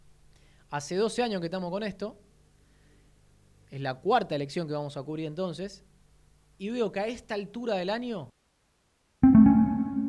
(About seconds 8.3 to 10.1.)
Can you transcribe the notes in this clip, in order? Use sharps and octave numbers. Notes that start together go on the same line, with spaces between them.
C4
A3
C#4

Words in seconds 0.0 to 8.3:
Hace 12 años que estamos con esto. Es la cuarta elección que vamos a cubrir entonces, y veo que a esta altura del año,